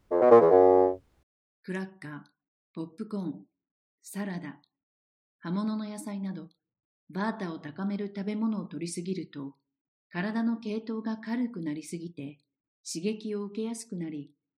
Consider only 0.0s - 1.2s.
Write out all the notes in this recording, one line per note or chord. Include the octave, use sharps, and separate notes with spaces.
F2
B2
A#2
E2
F#2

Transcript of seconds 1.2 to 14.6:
クラッカー、ポップコーン、サラダ、葉物の野菜など、バータを高める食べ物を取りすぎると、体の系統が軽くなりすぎて、刺激を受けやすくなり、